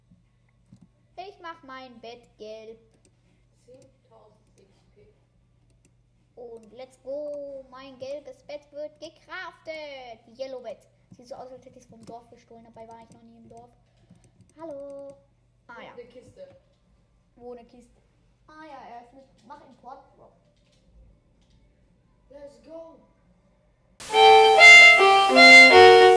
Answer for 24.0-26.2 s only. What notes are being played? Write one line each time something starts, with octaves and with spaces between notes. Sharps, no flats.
A4 G5
E5 F5
G4
C4 F5
F#4 A#4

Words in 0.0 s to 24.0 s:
Ich mach mein Bett gelb. 10.000 XP. Und let's go. Mein gelbes Bett wird gecraftet. Yellow Bett. Sieht so aus, als hätte ich es vom Dorf gestohlen. Dabei war ich noch nie im Dorf. Hallo. Ah ja, Eine Kiste. wo eine Kiste. Ah ja, er öffnet. Mach Import. Let's go.